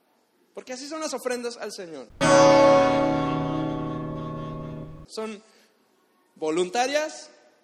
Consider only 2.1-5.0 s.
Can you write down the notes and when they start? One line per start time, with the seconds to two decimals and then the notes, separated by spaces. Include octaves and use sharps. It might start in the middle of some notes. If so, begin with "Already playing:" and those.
2.21 D#2 B2 C#4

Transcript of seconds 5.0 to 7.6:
Son voluntarias,